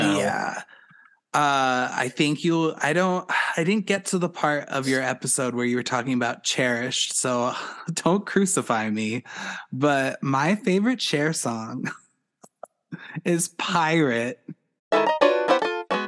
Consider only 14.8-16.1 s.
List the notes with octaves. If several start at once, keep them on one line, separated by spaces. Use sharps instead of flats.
D#3 G#3 E4 A4 E5
D#5 A#5
D4 F4 F#4 B4 C#5
B3 E4 G4 C5 F#5
F4 A4
G#3 B3 C4 F#4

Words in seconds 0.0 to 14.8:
yeah. Uh, I think you. I don't. I didn't get to the part of your episode where you were talking about cherished, so don't crucify me. But my favorite Cher song is "Pirate."